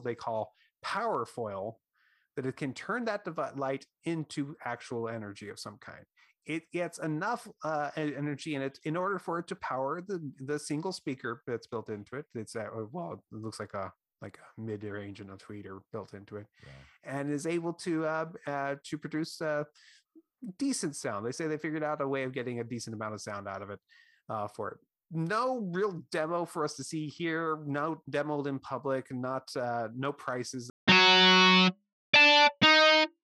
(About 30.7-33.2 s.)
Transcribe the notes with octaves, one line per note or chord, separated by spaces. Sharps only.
F#3 F#4
D5 A5
D#4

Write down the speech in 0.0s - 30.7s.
they call Powerfoyle that it can turn that light into actual energy of some kind. It gets enough uh, energy in it in order for it to power the the single speaker that's built into it. It's uh, well, it looks like a like a mid range and a tweeter built into it, Yeah. and is able to uh, uh, to produce uh, decent sound. They say they figured out a way of getting a decent amount of sound out of it uh, for it. No real demo for us to see here. No demoed in public. Not uh, no prices